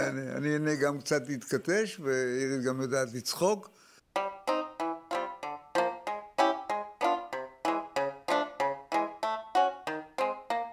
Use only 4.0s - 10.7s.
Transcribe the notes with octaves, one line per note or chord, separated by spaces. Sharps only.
G3
C4 D#4
E3
G3 C4 F4
D3
F3 A#3
G#3
C#4 E4 G4
G#3
B3 D4 F4
C3
E3 G#3
C#3
F3 A3 D4
C#3
E3 G#3
A3
C#4 F#4
D#3
G#3 C4
A#3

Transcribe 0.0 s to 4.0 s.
נהנה. אני נהנה גם קצת להתכתש, ואירית גם יודעת לצחוק,